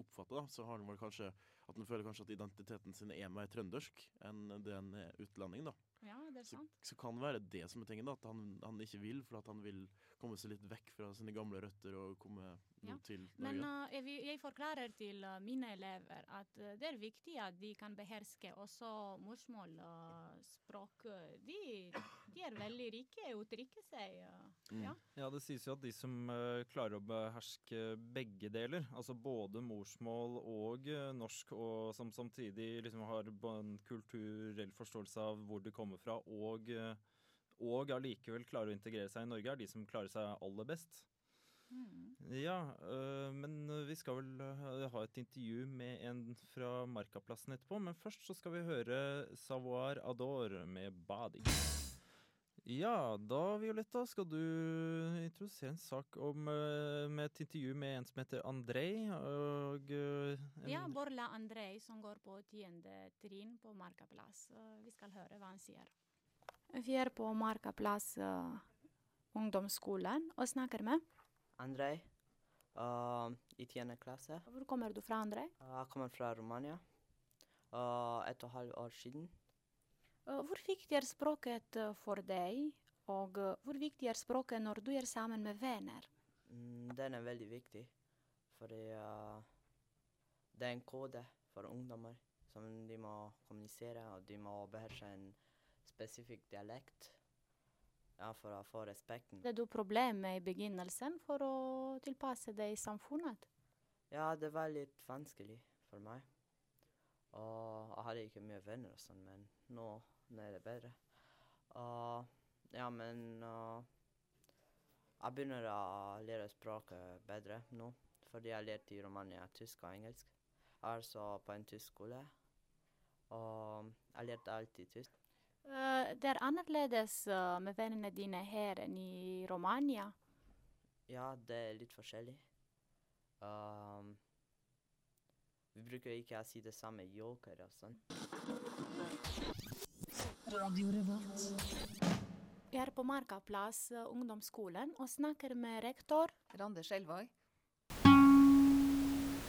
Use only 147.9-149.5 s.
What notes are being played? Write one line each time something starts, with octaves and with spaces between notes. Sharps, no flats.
C#4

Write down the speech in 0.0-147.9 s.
oppfatta, så har han vel kanskje at han føler kanskje at identiteten sin er mer trøndersk enn det en er utlending. da. Ja, det er sant. så kan være det som er tingen, da, at han, han ikke vil, for at han vil komme seg litt vekk fra sine gamle røtter og komme Ja, til Men uh, jeg, jeg forklarer til uh, mine elever at uh, det er viktig at de kan beherske også morsmål og språk. De, de er veldig rike i å uttrykke seg. Uh, ja. Ja, det sies jo at de som eh, klarer å beherske begge deler, altså både morsmål og eh, norsk, og som samtidig liksom har en kulturell forståelse av hvor de kommer fra, og, eh, og allikevel klarer å integrere seg i Norge, er de som klarer seg aller best. Ja, øh, men vi skal vel øh, ha et intervju med en fra Markaplassen etterpå. Men først så skal vi høre Savoir Ador med 'Bading'. Ja, da Violetta skal du introdusere en sak om, øh, med et intervju med en som heter Andrej. Og ja, Borla Andrej som går på tiende trinn på Markaplass. Vi skal høre hva han sier. Vi er på Markaplass ungdomsskolen og snakker med. Andrej, uh, i tiende klasse. Hvor kommer du fra, Andrej? Jeg kommer fra Romania. Uh, et og et halvt år siden. Uh, hvor viktig er språket uh, for deg, og uh, hvor viktig er språket når du er sammen med venner? Mm, den er veldig viktig, fordi uh, det er en kode for ungdommer som de må kommunisere, og de må beherske en spesifikk dialekt ja, for å få respekten. Hadde du problemer i begynnelsen for å tilpasse deg samfunnet? Ja, det var litt vanskelig for meg. Og jeg hadde ikke mye venner og sånn, men nå, nå er det bedre. Og ja, men uh, jeg begynner å lære språket bedre nå, fordi jeg lærte i Romania tysk og engelsk. Jeg er så på en tysk skole, Og jeg lærte alltid tysk. Eh, det er annerledes eh, med vennene dine her enn i Romania. Ja, det er litt forskjellig. Um, vi bruker ikke å si det samme joker og sånn. Jeg er på Markaplass eh, ungdomsskolen og snakker med rektor. Rande Skjelvåg.